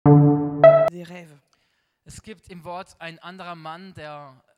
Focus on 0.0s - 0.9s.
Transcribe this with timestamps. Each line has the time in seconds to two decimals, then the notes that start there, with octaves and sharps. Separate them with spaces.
0.06 D3
0.64 E5